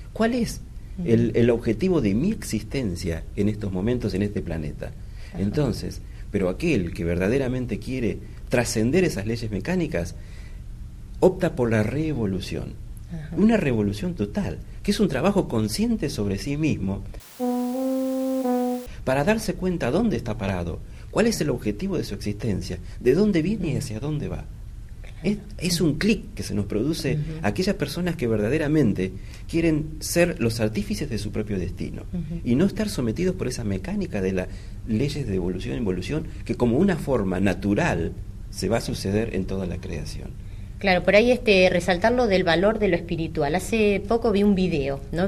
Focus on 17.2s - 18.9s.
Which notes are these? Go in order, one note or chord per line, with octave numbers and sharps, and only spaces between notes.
B3
C4
B3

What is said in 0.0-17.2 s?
¿Cuál es el, el objetivo de mi existencia en estos momentos en este planeta? Entonces, pero aquel que verdaderamente quiere trascender esas leyes mecánicas, opta por la revolución. Una revolución total, que es un trabajo consciente sobre sí mismo